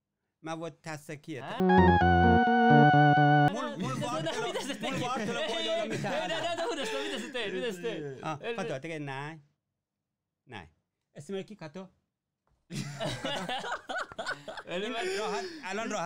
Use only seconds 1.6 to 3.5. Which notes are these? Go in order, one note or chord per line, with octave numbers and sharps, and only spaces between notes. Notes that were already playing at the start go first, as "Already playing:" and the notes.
Already playing: F#3
G#5
F2 A#5
G#5
F2 F#5
A#3
A#3
D3
D3
D3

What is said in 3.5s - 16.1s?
Älä- Mun, mun mitä se- vartalo, mitä se mun teki? vartalo voi Ei, olla ei, mitään. ei, Näytä älä on